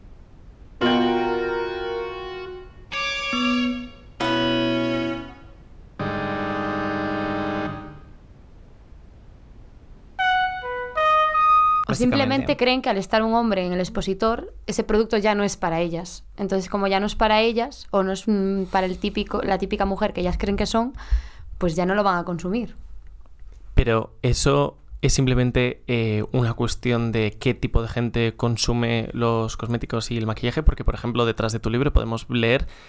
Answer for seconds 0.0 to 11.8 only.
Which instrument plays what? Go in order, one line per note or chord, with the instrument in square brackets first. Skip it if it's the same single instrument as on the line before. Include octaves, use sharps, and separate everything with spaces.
[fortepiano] B2 [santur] F4 G5 [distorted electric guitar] F#4 [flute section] A#4
[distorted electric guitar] C#5 [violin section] D6
[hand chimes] B3
[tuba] B2 [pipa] B3 [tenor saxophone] C#4 [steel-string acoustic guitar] E4 F#5
[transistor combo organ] G#2 D3 G3 D#4
[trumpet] F#5
B4
D#5
D#6